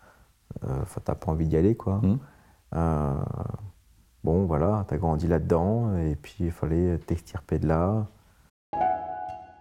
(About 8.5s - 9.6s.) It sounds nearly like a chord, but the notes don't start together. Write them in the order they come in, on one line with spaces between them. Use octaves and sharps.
G#5 E5 F#5